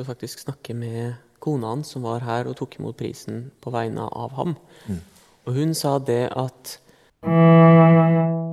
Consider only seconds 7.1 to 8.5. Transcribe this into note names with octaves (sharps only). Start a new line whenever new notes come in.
E3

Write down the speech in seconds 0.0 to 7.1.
å faktisk snakke med kona hans som var her og tok imot prisen på vegne av ham. Mm. Og hun sa det at